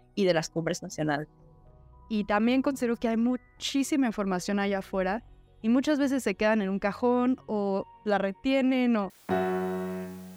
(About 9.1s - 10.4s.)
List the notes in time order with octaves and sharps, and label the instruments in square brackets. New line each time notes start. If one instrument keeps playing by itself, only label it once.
[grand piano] F#2 F#4 E5